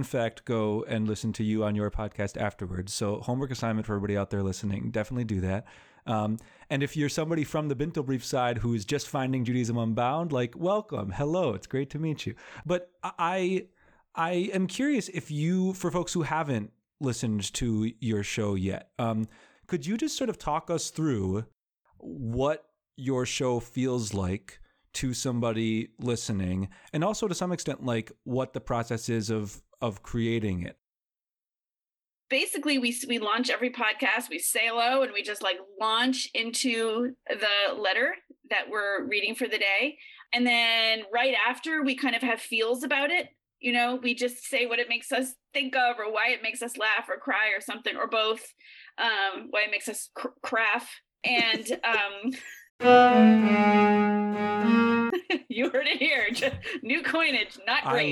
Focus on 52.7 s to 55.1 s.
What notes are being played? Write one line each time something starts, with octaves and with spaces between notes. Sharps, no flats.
B3
A3
G#3
G#3
A#3